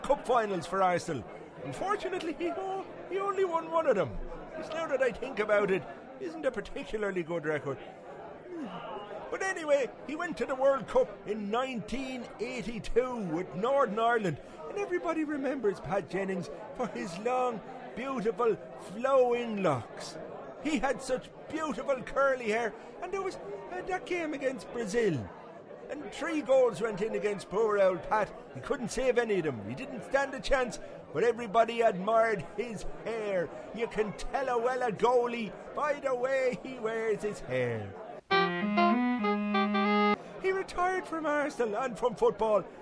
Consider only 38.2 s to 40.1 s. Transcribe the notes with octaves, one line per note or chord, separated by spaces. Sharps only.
F3 G4
G#3
F4
B3
G#3 G#4
G4
G4
G#4